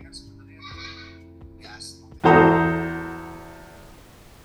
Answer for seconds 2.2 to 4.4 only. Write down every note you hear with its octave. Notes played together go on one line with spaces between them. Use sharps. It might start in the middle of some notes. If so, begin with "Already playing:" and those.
E2 F#4 A4 C5 A#5 D#6